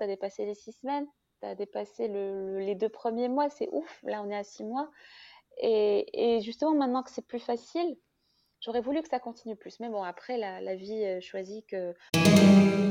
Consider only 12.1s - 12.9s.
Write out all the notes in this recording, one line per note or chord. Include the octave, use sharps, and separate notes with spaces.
E3
G#3
G3